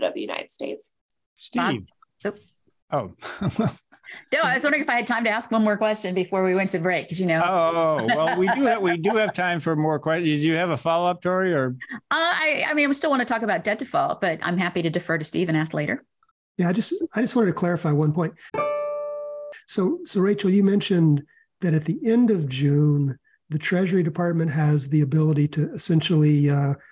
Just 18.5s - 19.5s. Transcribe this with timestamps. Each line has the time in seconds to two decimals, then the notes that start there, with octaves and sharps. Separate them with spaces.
18.54 A4 D5